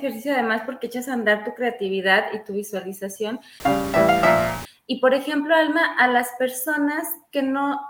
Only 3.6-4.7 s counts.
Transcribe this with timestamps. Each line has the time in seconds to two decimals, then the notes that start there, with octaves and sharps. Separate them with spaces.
3.65 C#3 G3 F5
3.94 A2 E3 G3 E5
4.09 F5
4.23 A#2 F3 E5